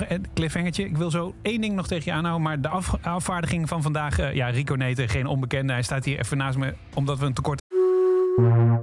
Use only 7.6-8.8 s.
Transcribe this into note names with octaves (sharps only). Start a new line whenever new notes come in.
F#4
A#2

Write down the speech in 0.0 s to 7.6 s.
een cliffhangertje. Ik wil zo één ding nog tegen je aanhouden. Maar de af- afvaardiging van vandaag, eh, ja, Rico Neten, geen onbekende. Hij staat hier even naast me, omdat we een tekort